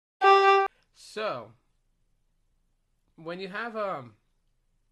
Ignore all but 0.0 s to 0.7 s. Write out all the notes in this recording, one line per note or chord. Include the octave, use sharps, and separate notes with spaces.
G4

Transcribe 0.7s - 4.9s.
So, when you have um